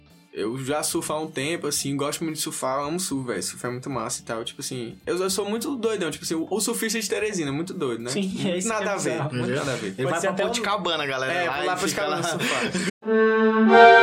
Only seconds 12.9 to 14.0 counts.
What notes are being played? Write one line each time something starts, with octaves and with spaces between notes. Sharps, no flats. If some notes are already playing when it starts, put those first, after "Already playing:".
A3
G4 A#4 F5 G5